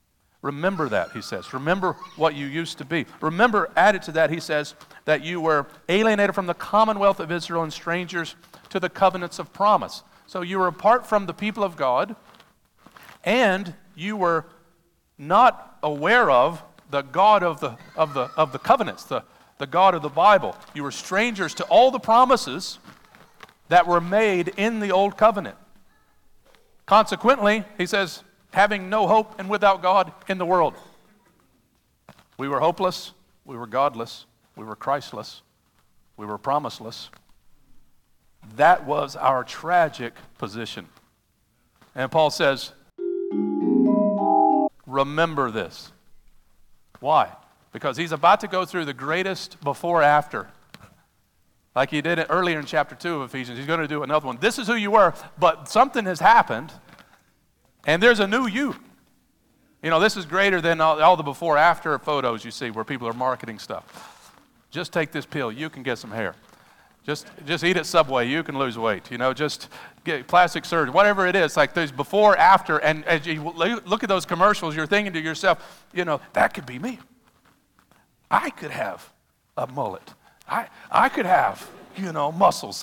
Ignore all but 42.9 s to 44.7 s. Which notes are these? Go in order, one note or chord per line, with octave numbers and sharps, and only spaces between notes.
F4 G4
G#3 D4 E4 F4 G4
F#3 G#3 A#3 C4 G4 G#4
G3 D#5 B5
D#4 G4 E5 G5 G#5
C#4 G4 D#5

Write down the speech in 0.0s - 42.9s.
Remember that, he says. Remember what you used to be. Remember, added to that, he says, that you were alienated from the commonwealth of Israel and strangers to the covenants of promise. So you were apart from the people of God, and you were not aware of the God of the, of the, of the covenants, the, the God of the Bible. You were strangers to all the promises that were made in the old covenant. Consequently, he says, having no hope and without God in the world. We were hopeless, we were godless, we were Christless, we were promiseless. That was our tragic position. And Paul says,